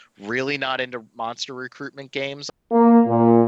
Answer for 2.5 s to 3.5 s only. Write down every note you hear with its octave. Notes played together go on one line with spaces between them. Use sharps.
A#3
A#2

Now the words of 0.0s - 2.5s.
really not into monster recruitment games.